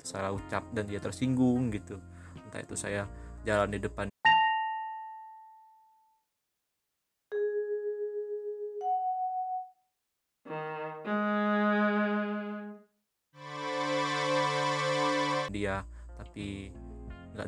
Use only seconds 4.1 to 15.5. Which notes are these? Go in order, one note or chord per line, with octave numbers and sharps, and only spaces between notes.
A5 A#6 F7
G#4
F#5
D#3
G#3
D3 C5 B5 C#6 D6 A6